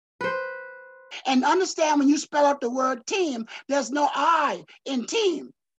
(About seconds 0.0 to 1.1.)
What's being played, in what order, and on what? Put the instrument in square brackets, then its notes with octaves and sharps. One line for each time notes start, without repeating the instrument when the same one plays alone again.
[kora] B4 C5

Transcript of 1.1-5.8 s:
And understand when you spell out the word team, there's no I in team.